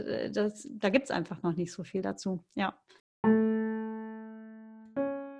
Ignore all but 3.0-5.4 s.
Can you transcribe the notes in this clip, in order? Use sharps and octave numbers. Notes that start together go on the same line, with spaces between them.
A3
C#4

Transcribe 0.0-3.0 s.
äh, das, da gibt es einfach noch nicht so viel dazu. Ja.